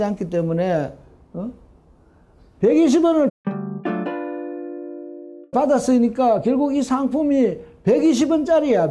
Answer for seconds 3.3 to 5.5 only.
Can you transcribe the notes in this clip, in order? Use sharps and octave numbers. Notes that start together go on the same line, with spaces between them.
D2 G3
F#3 A3 D4 F4
D4 F4 B4